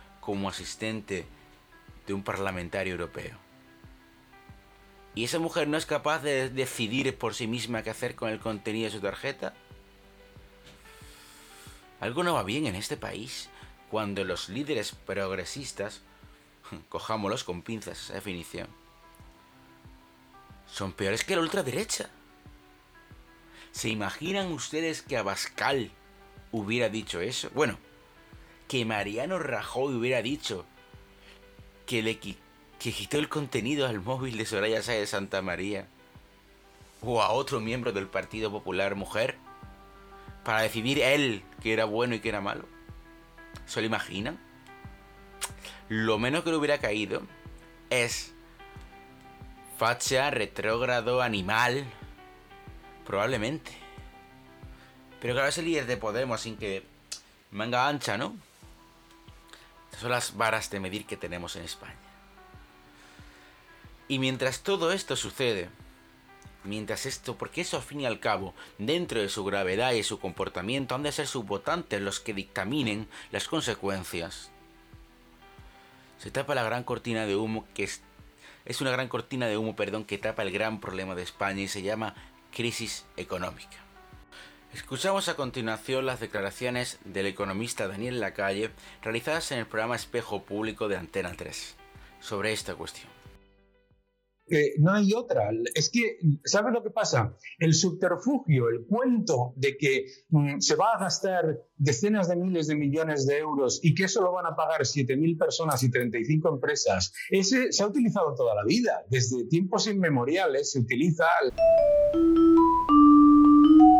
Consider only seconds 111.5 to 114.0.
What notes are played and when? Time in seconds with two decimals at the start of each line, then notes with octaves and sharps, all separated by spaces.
111.58 E5
111.78 D5
112.14 E4
112.36 E4
112.57 B5
112.89 D4
113.45 D4
113.64 D#4
113.80 F#5